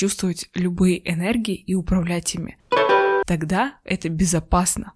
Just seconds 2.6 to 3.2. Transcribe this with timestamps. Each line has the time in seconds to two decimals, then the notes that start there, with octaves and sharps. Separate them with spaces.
2.72 B4
2.77 A4 C#5
2.89 G4 B4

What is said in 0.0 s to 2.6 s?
чувствовать любые энергии и управлять ими.